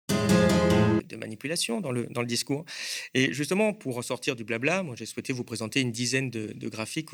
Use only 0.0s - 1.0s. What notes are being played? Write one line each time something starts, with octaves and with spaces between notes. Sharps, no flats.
A2 G#3
F3 G#3
F3 G#3
A2